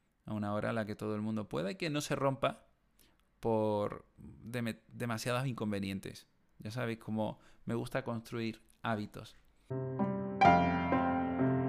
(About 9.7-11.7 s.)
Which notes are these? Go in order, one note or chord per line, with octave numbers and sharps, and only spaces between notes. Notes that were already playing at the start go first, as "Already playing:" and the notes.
Already playing: C3 C4
G3
G5
F2 F5
C4
C3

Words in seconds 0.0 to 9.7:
A una hora a la que todo el mundo pueda y que no se rompa por demasiados inconvenientes. Ya sabéis cómo me gusta construir hábitos.